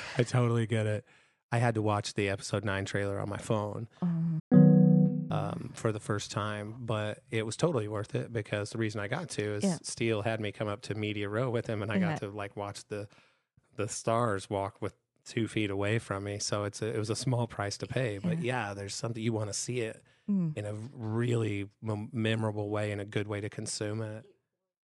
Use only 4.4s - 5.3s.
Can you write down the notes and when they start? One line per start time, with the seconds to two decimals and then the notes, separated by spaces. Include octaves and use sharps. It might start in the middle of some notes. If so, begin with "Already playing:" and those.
4.52 D#3 F#3 B3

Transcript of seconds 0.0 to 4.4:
I totally get it. I had to watch the episode nine trailer on my phone Mm.